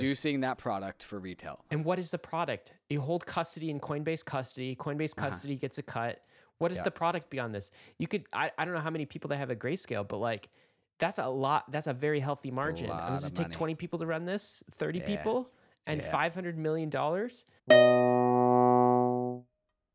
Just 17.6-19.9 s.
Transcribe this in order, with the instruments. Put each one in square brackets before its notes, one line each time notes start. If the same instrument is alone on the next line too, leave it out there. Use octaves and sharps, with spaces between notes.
[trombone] B2 [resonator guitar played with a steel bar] D#5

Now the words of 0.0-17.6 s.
producing that product for retail. And what is the product? You hold custody in Coinbase custody. Coinbase Uh-huh. custody gets a cut. What is the product beyond this? You could I, I don't know how many people they have at Grayscale, but like that's a lot. That's a very healthy margin. does it take money. twenty people to run this? Thirty people and five hundred million dollars.